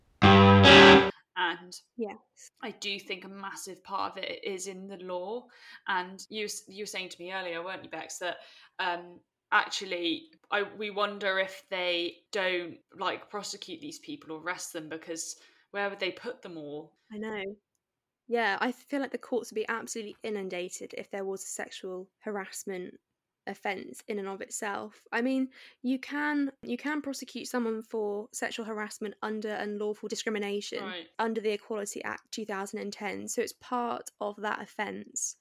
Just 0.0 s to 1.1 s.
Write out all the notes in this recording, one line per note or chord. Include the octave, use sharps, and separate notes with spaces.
G2
G3 C#4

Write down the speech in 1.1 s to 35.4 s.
And yeah, I do think a massive part of it is in the law. And you you were saying to me earlier, weren't you, Bex, that um, actually I we wonder if they don't like prosecute these people or arrest them because where would they put them all? I know. Yeah, I feel like the courts would be absolutely inundated if there was a sexual harassment offence in and of itself. I mean, you can you can prosecute someone for sexual harassment under unlawful discrimination right. under the Equality Act 2010. So it's part of that offence.